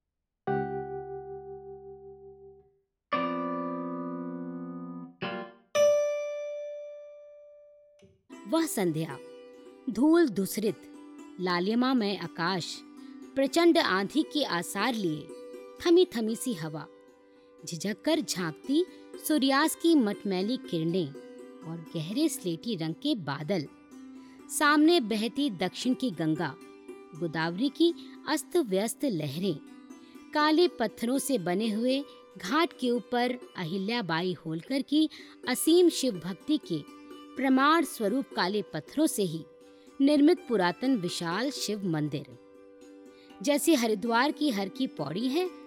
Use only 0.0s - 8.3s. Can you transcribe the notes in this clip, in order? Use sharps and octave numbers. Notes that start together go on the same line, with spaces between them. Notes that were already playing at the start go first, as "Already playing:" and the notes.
C#2 G4 F#5
F3 B3 C4 D5
F#3 G3 A#3 F4
D5 D6